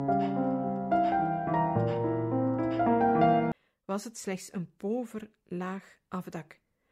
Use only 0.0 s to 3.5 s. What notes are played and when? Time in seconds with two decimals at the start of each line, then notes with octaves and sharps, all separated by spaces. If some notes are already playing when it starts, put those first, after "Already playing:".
Already playing: C#3
0.08 G3 F5
0.36 C4
0.64 G3
0.91 E4 F5
1.12 G5
1.19 E3
1.47 E3
1.54 A#5
1.75 A#2
2.04 E4
2.32 C4
2.58 E4
2.79 F5
2.86 A#3
3.01 G5
3.15 E3
3.21 F5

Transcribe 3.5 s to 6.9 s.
was het slechts een pover, laag afdak,